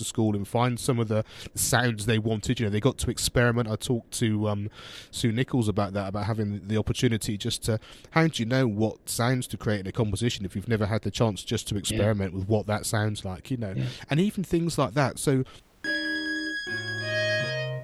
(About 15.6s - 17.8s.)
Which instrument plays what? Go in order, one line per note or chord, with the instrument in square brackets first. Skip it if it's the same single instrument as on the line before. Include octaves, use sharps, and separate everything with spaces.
[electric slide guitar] D#4 G4 D5 [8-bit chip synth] G#6
[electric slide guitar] A2 F4 F#4
[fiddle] D#5
[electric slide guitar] C3 A#4